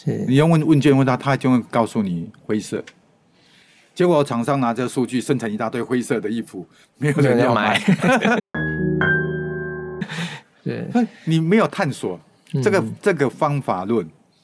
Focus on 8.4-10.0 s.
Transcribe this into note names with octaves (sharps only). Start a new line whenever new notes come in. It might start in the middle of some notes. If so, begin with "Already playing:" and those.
D#2 G#6
D#3 F#3
D#2 G6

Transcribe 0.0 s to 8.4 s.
你用问问卷问他，他就会告诉你灰色。结果厂商拿着数据生产一大堆灰色的衣服，没有人要买。